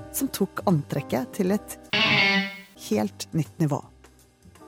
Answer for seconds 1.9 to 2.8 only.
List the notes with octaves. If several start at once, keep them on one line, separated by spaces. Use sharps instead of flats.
G#3
A3
D3
G#3
G3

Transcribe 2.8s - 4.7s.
helt nytt nivå.